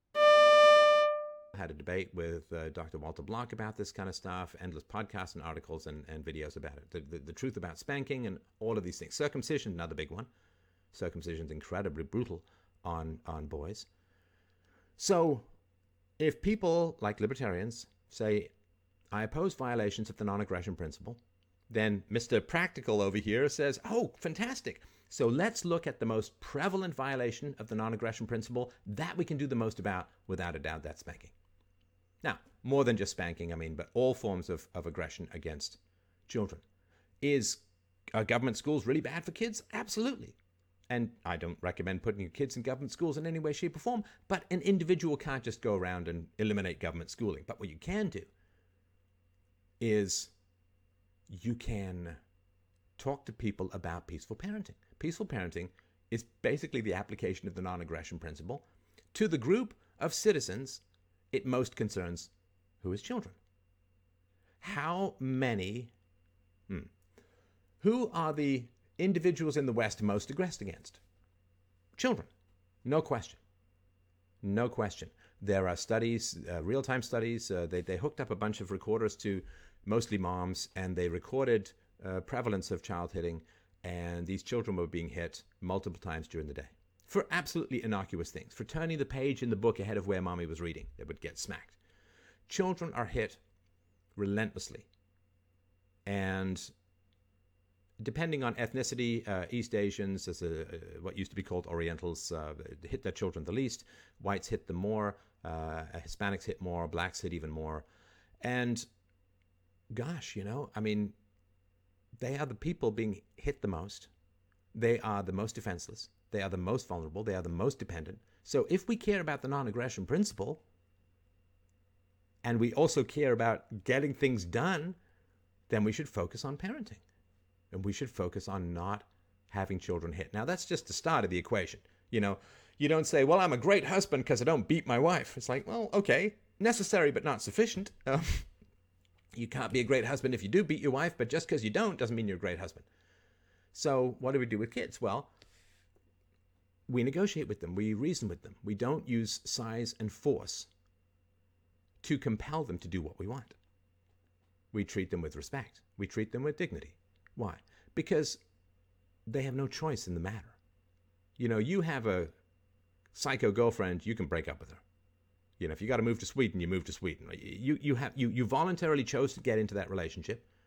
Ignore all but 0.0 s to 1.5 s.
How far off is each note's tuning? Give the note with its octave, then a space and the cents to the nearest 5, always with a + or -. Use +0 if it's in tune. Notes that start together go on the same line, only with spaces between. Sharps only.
D5 +30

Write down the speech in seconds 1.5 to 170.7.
Had a debate with uh, Dr. Walter Block about this kind of stuff, endless podcasts and articles and, and videos about it. The, the, the, truth about spanking and all of these things. Circumcision, another big one. Circumcision is incredibly brutal on, on boys. So, if people like libertarians say, I oppose violations of the non aggression principle, then Mr. Practical over here says, oh, fantastic. So let's look at the most prevalent violation of the non aggression principle that we can do the most about, without a doubt, that's spanking. Now, more than just spanking, I mean, but all forms of, of aggression against children. Is government schools really bad for kids? Absolutely. And I don't recommend putting your kids in government schools in any way, shape, or form, but an individual can't just go around and eliminate government schooling. But what you can do is you can talk to people about peaceful parenting. Peaceful parenting is basically the application of the non aggression principle to the group of citizens it most concerns, who is children. How many, hmm, who are the individuals in the West most aggressed against? Children. No question. No question. There are studies, uh, real time studies. Uh, they, they hooked up a bunch of recorders to mostly moms and they recorded uh, prevalence of child hitting, and these children were being hit multiple times during the day for absolutely innocuous things, for turning the page in the book ahead of where mommy was reading. They would get smacked. Children are hit relentlessly. And depending on ethnicity, uh, East Asians, as a, uh, what used to be called Orientals, uh, hit their children the least. Whites hit them more. Uh, Hispanics hit more. Blacks hit even more. And gosh, you know, I mean, they are the people being hit the most. They are the most defenseless. They are the most vulnerable. They are the most dependent. So if we care about the non aggression principle, and we also care about getting things done, then we should focus on parenting. And we should focus on not having children hit. Now, that's just the start of the equation. You know, you don't say, well, I'm a great husband because I don't beat my wife. It's like, well, okay, necessary but not sufficient. Um, you can't be a great husband if you do beat your wife, but just because you don't doesn't mean you're a great husband. So, what do we do with kids? Well, we negotiate with them, we reason with them. We don't use size and force to compel them to do what we want. We treat them with respect, we treat them with dignity. Why? Because they have no choice in the matter. You know, you have a psycho girlfriend, you can break up with her. You know, if you got to move to Sweden, you move to Sweden. You you have you you voluntarily chose to get into that relationship.